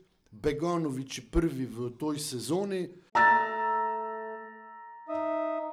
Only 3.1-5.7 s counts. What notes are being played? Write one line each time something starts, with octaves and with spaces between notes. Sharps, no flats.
A3 A#5 E6 A6
D#4 E5 D#6